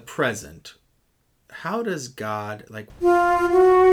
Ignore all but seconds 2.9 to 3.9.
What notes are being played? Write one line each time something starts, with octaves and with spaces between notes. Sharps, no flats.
F4
F#4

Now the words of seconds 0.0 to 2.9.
present, how does God like